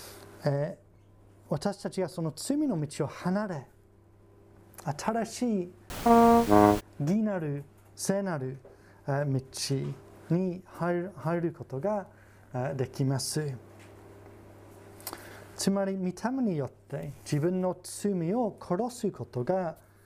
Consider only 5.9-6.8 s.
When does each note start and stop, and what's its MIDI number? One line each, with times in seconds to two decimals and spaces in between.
6.06 6.39 58
6.48 6.71 44